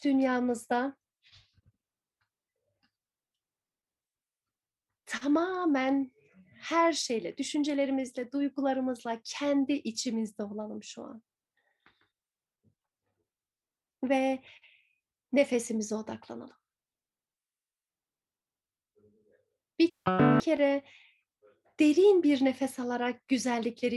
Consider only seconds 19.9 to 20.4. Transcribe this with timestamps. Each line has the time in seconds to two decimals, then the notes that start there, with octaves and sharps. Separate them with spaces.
20.07 F#3
20.19 D3 A3 B3